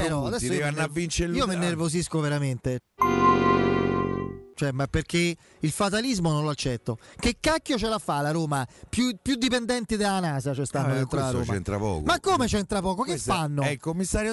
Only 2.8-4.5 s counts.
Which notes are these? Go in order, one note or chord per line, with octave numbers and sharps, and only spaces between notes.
F#1 B3 F4 G4 C6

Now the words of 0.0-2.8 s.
Piero, punti devi io mi andare a vincere Io mi l'Ucraina. nervosisco veramente,